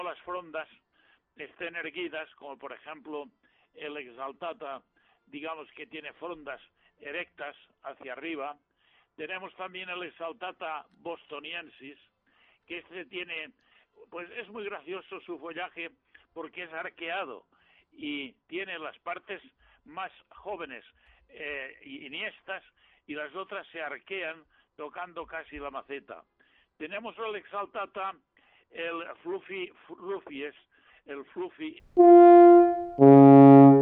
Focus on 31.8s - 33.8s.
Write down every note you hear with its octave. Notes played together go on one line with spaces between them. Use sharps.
F4
C#3